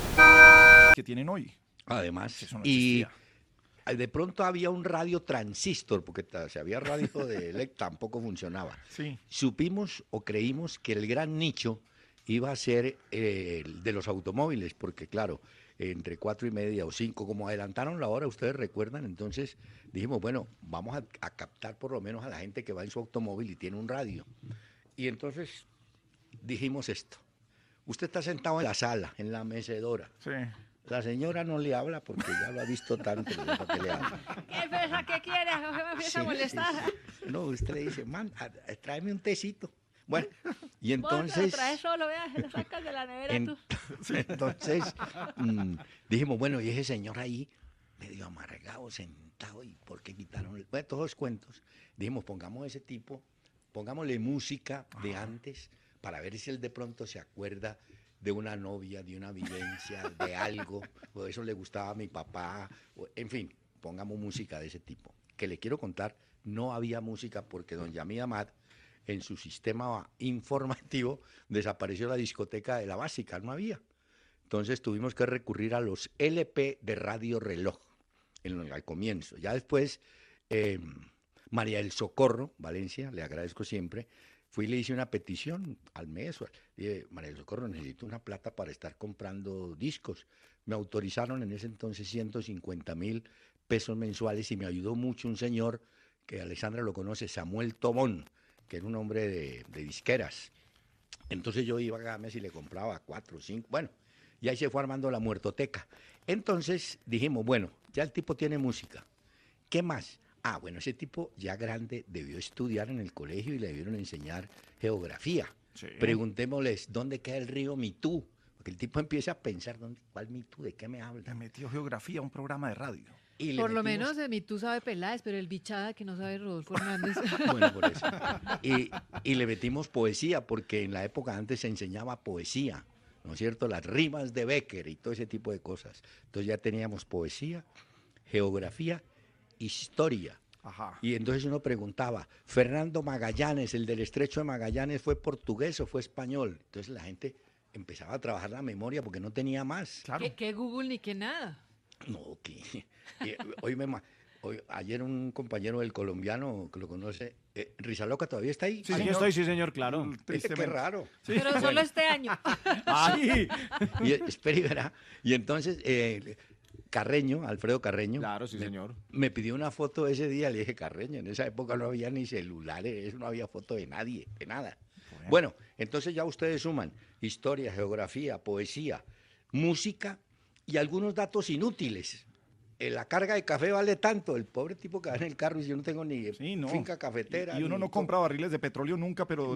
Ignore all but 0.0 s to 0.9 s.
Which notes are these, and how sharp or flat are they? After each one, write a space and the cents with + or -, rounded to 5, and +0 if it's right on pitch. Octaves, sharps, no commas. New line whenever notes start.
D#4 +10 B4 -25 G5 -5